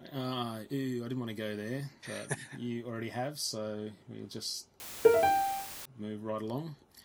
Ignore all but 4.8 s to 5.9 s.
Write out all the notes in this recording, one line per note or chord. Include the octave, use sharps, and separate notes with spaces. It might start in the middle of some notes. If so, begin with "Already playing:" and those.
A#4
E5
G5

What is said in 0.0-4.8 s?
uh, ew, I didn't want to go there, but you already have, so we'll just